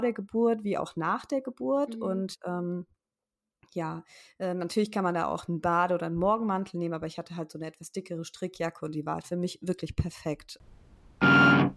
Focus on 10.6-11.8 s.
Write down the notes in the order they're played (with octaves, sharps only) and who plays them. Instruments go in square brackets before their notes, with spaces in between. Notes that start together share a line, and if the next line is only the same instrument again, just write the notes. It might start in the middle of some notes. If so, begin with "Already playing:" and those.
[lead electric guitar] G2 C#3 [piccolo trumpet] F6